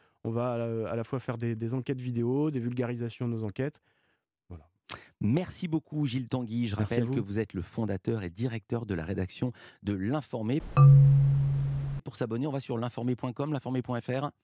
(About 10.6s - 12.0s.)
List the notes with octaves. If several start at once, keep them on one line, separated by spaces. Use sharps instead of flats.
C#3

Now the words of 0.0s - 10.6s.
On va à la, à la fois faire des, des enquêtes vidéo, des vulgarisations de nos enquêtes. Merci beaucoup Gilles Tanguy. Je rappelle vous. que vous êtes le fondateur et directeur de la rédaction de l'Informé.